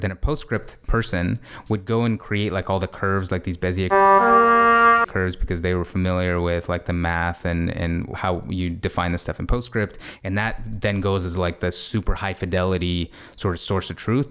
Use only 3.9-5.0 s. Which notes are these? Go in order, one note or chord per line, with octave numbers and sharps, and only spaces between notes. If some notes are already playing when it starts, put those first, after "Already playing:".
Already playing: G3
A#3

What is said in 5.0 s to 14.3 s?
curves, because they were familiar with like the math and and how you define the stuff in PostScript. And that then goes as like the super high fidelity sort of source of truth